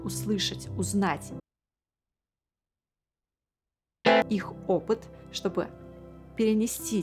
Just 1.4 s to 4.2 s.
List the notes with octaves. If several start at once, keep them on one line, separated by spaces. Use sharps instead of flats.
A3 C4 B4 E5 G#5